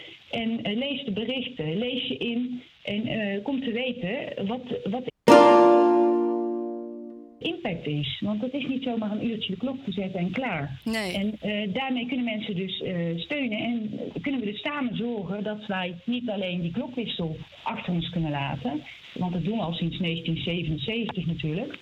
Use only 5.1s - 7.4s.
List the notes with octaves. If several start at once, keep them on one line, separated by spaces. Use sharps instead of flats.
A#3 D4 F4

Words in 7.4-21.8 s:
impact is. Want het is niet zomaar een uurtje de klok zetten en klaar. Nee. En eh, daarmee kunnen mensen dus eh, steunen en kunnen we dus samen zorgen dat wij niet alleen die klokwissel achter ons kunnen laten. Want dat doen we al sinds 1977 natuurlijk.